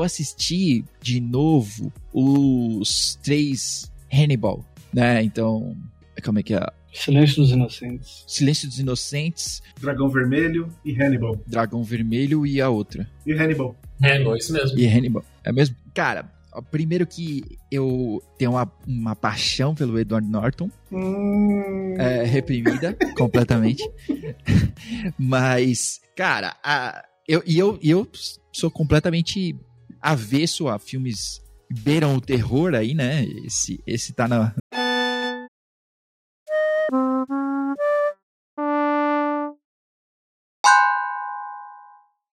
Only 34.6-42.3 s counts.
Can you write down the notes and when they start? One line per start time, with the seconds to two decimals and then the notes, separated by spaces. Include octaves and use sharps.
34.73 B3 A5
36.49 D#5
36.91 C4
37.29 C#4
37.77 D5
38.59 D4
40.64 G#5 B5 C6 F#6 G6